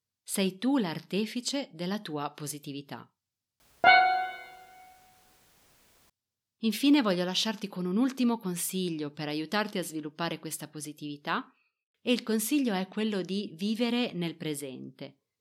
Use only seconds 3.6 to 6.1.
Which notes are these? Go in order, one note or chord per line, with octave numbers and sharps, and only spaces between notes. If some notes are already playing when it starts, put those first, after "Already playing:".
F5 F#5